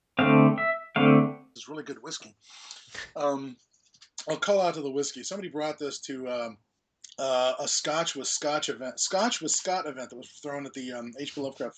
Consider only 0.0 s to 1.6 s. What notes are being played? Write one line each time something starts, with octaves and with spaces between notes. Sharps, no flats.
D3 A3 C4 F5
E5
D3 A3 C4 F5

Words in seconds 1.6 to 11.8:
is really good whiskey, um, I'll call out to the whiskey. Somebody brought this to um, uh, a Scotch with Scotch event, Scotch with Scott event that was thrown at the um, H.P. Lovecraft